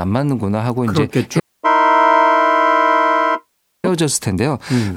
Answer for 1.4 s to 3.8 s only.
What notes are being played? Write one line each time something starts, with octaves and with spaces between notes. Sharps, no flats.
D#4 E4 A#4 E5 C6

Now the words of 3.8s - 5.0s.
헤어졌을 텐데요. 음.